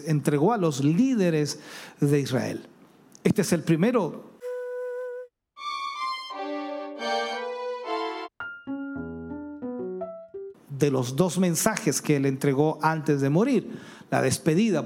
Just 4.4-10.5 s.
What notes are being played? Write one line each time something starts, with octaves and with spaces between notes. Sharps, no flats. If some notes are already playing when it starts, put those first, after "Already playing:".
B4
C#6 D6
C6
D4 G4 C#5
A3 A#3 D5 G5 G6 C#7
B4
E4 F#4 A4 F5 C6
F6
C#4
E2
D4
B3
F#3
E5
G4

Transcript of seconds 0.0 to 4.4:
entregó a los líderes de Israel. Este es el primero